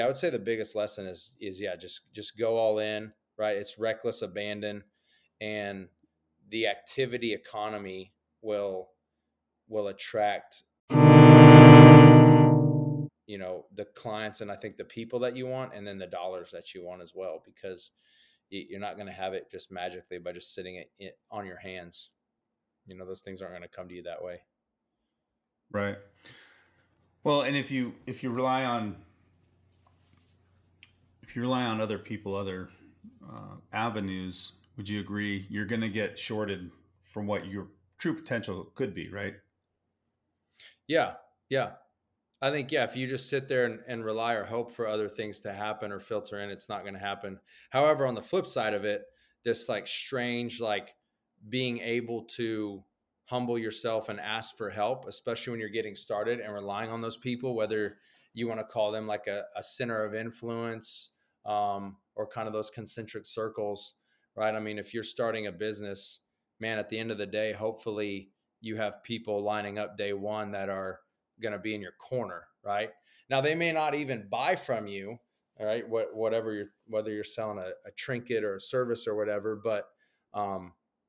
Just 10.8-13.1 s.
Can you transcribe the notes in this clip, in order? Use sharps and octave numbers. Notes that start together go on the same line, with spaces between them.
B2 D3 D#3